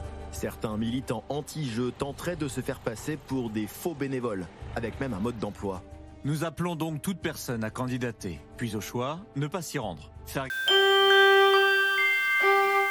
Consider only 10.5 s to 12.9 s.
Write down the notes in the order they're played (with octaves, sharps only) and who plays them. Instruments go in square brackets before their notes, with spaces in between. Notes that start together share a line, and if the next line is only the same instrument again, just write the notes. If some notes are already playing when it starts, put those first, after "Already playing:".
Already playing: [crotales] G6
[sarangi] G4 [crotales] G7
[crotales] G6
D6
C7
[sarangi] G4 [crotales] D6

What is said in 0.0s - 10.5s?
Certains militants anti-jeux tenteraient de se faire passer pour des faux bénévoles, avec même un mode d'emploi. Nous appelons donc toute personne à candidater, puis au choix, ne pas s'y rendre, faire